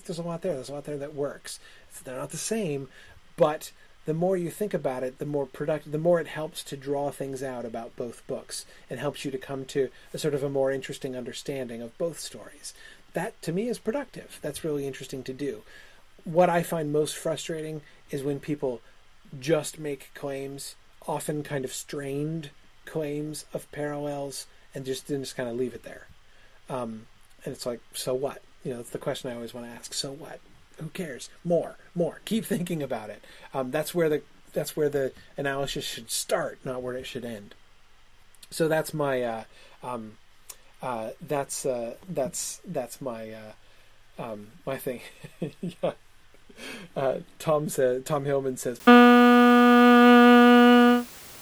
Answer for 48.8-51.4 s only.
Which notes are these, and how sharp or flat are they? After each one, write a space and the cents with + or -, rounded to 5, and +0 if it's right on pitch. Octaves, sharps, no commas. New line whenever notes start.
B3 -30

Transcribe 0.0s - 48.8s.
there's a lot there. There's a lot there that works. They're not the same, but the more you think about it, the more productive, the more it helps to draw things out about both books and helps you to come to a sort of a more interesting understanding of both stories. That to me is productive. That's really interesting to do. What I find most frustrating is when people just make claims often kind of strained claims of parallels and just then just kind of leave it there. Um, and it's like, so what? You know, it's the question I always want to ask. So what? Who cares? More, more. Keep thinking about it. Um, that's where the that's where the analysis should start, not where it should end. So that's my uh, um, uh, that's uh, that's that's my uh, um, my thing. yeah. Uh, Tom says, Tom Hillman says,